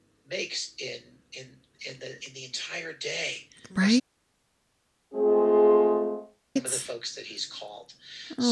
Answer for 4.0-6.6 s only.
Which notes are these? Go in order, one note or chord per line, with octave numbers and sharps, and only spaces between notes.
G#3 A3 C4 F4 G#4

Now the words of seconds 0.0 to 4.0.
makes in in in the in the entire day right.